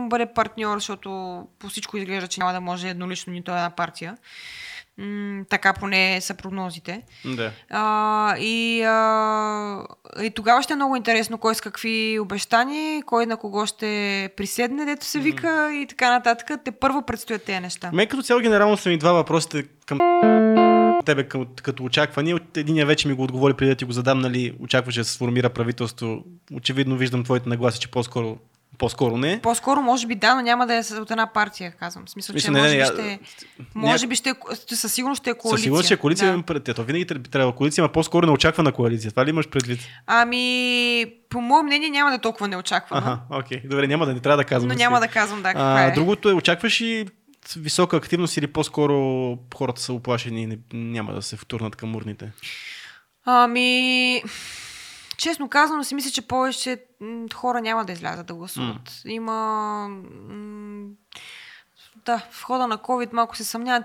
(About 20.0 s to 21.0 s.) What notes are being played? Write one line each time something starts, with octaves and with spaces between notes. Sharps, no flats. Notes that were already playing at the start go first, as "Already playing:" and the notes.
Already playing: F4
A3
F4